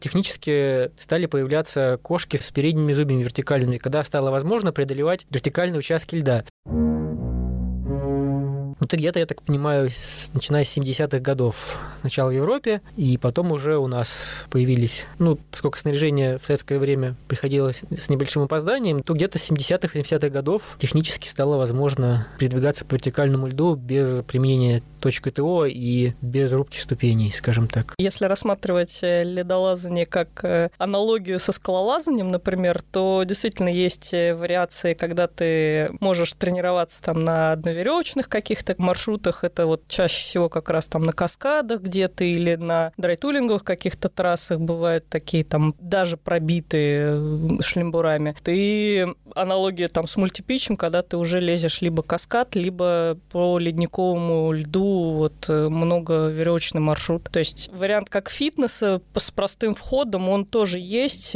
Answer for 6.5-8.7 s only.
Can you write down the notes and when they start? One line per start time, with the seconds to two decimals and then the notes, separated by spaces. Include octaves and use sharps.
6.69 D#2
7.18 B1
7.86 C#3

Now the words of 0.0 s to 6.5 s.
технически стали появляться кошки с передними зубьями вертикальными, когда стало возможно преодолевать вертикальные участки льда.